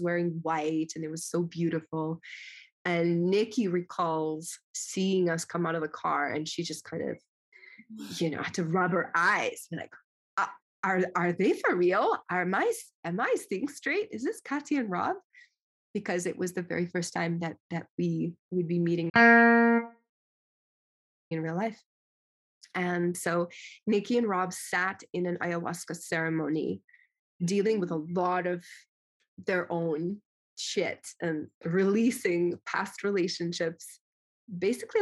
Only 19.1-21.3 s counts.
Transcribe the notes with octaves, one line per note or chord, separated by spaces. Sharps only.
A#3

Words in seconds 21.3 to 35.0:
in real life. And so Nikki and Rob sat in an ayahuasca ceremony dealing with a lot of their own shit and releasing past relationships basically